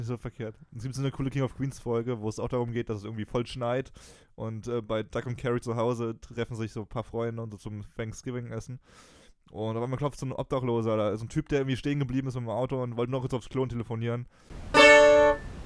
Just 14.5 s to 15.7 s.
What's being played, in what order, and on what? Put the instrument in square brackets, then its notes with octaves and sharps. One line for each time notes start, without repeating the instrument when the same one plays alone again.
[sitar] D4 A4 C#5